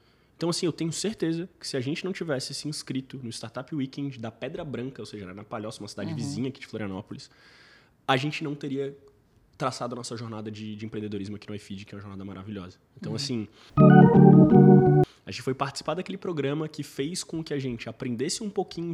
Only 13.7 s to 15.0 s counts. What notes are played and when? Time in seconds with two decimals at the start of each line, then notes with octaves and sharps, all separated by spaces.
13.77 D3 F#3 A3 D#5
13.90 F#5
14.02 A#4
14.14 D3 F#3 A3 G4
14.33 D#4
14.50 D3 G3 A#3 F#4
14.86 D3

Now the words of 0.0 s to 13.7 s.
Então, assim, eu tenho certeza que se a gente não tivesse se inscrito no Startup Weekend da Pedra Branca, ou seja, na Palhoça, uma cidade uhum. vizinha aqui de Florianópolis, a gente não teria traçado a nossa jornada de, de, empreendedorismo aqui no iFeed, que é uma jornada maravilhosa. Então, uhum. assim,